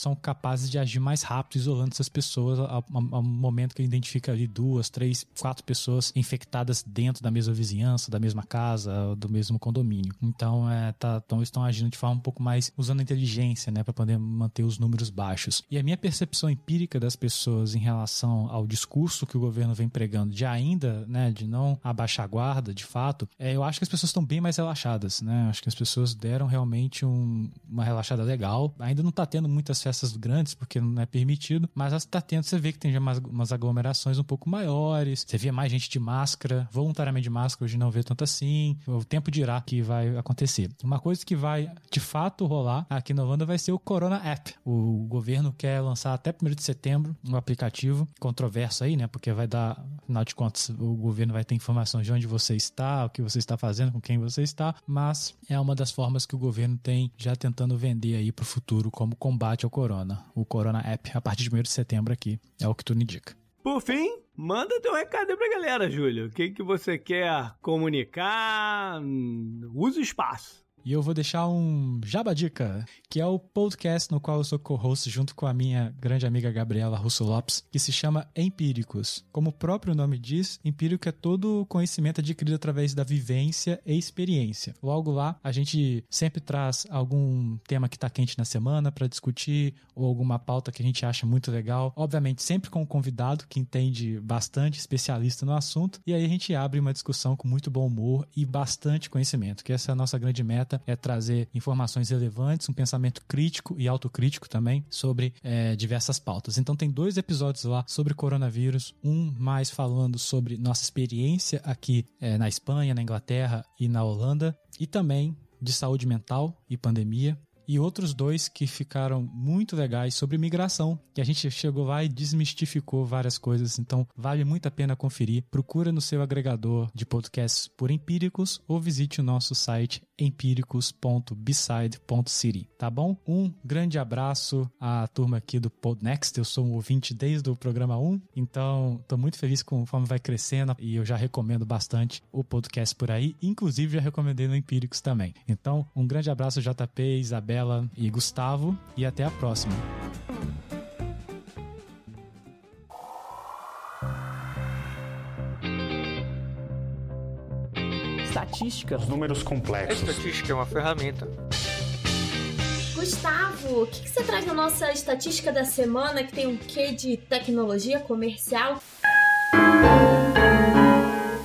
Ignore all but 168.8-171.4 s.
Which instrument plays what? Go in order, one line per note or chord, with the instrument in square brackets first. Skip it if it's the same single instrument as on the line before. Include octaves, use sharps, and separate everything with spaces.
[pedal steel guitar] G#5
[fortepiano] G#2 E4
[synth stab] C#2 C#3 [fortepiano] A#3 C4 A5
[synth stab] C#2 A3 [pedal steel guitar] G#4 A#4
[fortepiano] C#3 G#5 B5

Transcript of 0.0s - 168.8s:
são capazes de agir mais rápido, isolando essas pessoas ao, momento que identifica ali duas, três, quatro pessoas infectadas dentro da mesma vizinhança, da mesma casa, do mesmo condomínio. Então, é, tá, então estão agindo de forma um pouco mais usando inteligência, né, para poder manter os números baixos. E a minha percepção empírica das pessoas em relação ao discurso que o governo vem pregando de ainda, né, de não abaixar a guarda, de fato, é, eu acho que as pessoas estão bem mais relaxadas, né? Acho que as pessoas deram realmente um, uma relaxada legal. Ainda não tá tendo muitas festas grandes, porque não é permitido, mas as tá tendo, você vê que tem já umas, umas aglomerações um pouco maiores, você vê mais gente de máscara, voluntariamente de máscara, hoje não vê tanto assim. O tempo dirá que vai acontecer. Uma coisa que vai de fato rolar aqui na Holanda vai ser o Corona App. O governo quer lançar até 1 de setembro um aplicativo controverso aí, né? Porque vai dar, afinal de contas, o governo vai ter informação de onde você está está, o que você está fazendo, com quem você está, mas é uma das formas que o governo tem já tentando vender aí para o futuro como combate ao corona. O Corona App, a partir de 1 de setembro aqui, é o que tudo indica. Por fim, manda teu recado pra galera, Júlio. O que, que você quer comunicar? Use o espaço. E eu vou deixar um Jabadica, que é o podcast no qual eu sou co-host junto com a minha grande amiga Gabriela Russo Lopes, que se chama Empíricos. Como o próprio nome diz, empírico é todo conhecimento adquirido através da vivência e experiência. Logo lá, a gente sempre traz algum tema que está quente na semana para discutir ou alguma pauta que a gente acha muito legal. Obviamente, sempre com um convidado que entende bastante, especialista no assunto. E aí a gente abre uma discussão com muito bom humor e bastante conhecimento, que essa é a nossa grande meta é trazer informações relevantes, um pensamento crítico e autocrítico também sobre é, diversas pautas. Então tem dois episódios lá sobre coronavírus, um mais falando sobre nossa experiência aqui é, na Espanha, na Inglaterra e na Holanda, e também de saúde mental e pandemia e outros dois que ficaram muito legais sobre migração, que a gente chegou lá e desmistificou várias coisas, então vale muito a pena conferir. Procura no seu agregador de podcasts por Empíricos ou visite o nosso site empíricos.beside.city, tá bom? Um grande abraço à turma aqui do Podnext, eu sou um ouvinte desde o programa 1, então tô muito feliz conforme vai crescendo e eu já recomendo bastante o podcast por aí, inclusive já recomendei no Empíricos também. Então, um grande abraço JP, Isabel Isabela e Gustavo e até a próxima. Estatística. Os números complexos. A estatística é uma ferramenta. Gustavo, o que, que, você traz na nossa estatística da semana que tem um quê de tecnologia comercial?